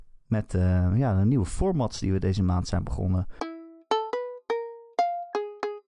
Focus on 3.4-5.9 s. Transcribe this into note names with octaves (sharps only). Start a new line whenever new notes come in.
E4
A4
B4
A#4
F5
G#4
G#4